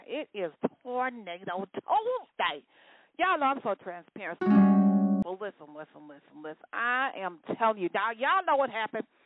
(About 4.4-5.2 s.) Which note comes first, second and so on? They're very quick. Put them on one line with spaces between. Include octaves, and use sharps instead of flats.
F#4 G#3 C#4 G3